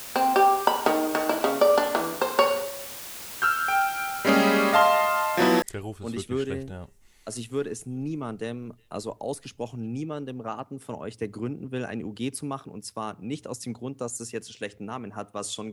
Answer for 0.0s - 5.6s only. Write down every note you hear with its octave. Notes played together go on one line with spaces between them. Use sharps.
C4
G4
B5
D#3
D#3
E4
C#3
D5
D4
E3
C5
C#5
E6 F6 G6
G5
G3 G#3 A#3 C#4 G4 G#4
D#5 F5 A5 C6
F3 F#3 B3 E4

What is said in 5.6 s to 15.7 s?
Der Ruf ist Und ich würde- schlecht, ja. Also ich würde es niemandem, also ausgesprochen niemandem raten von euch, der gründen will, eine UG zu machen. Und zwar nicht aus dem Grund, dass das jetzt einen schlechten Namen hat, was schon